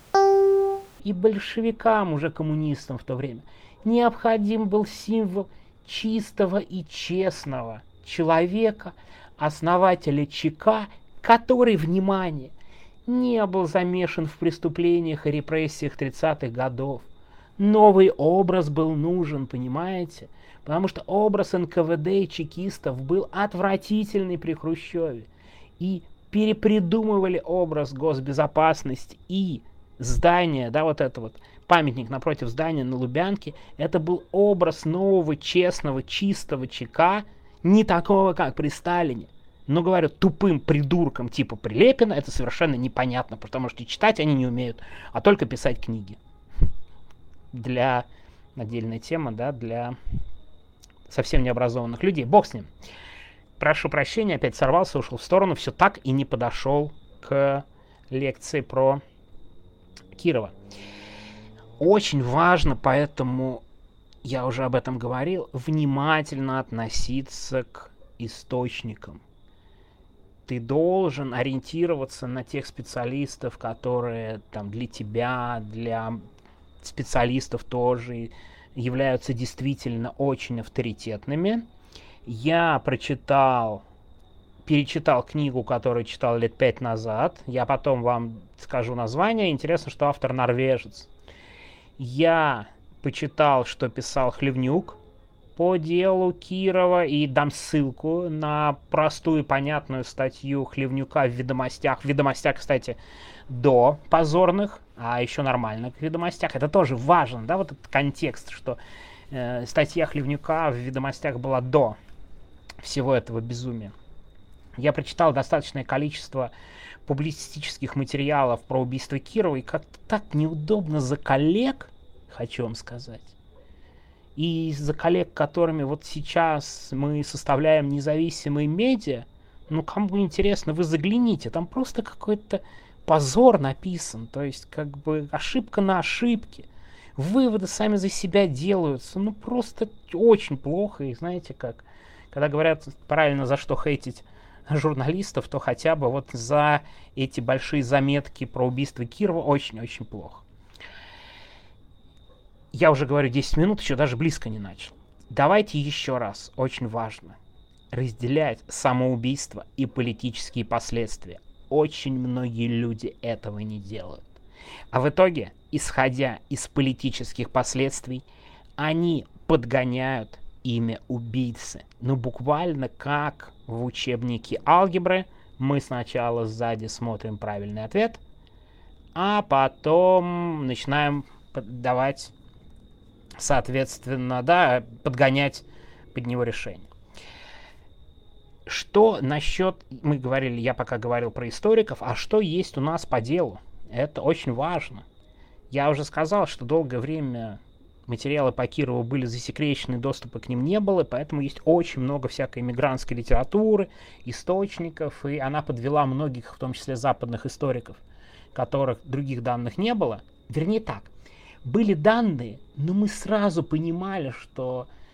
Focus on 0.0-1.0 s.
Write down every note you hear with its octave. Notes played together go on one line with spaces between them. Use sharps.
G4